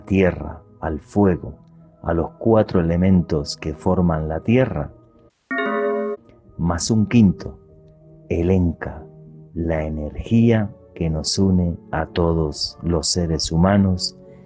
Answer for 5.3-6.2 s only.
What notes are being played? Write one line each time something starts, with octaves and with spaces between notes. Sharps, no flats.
C4
G#4
A3